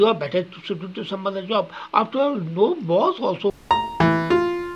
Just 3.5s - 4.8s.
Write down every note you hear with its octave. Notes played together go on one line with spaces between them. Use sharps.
A#5
E3
F4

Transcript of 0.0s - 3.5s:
you are better suited to some other job. After all, no boss also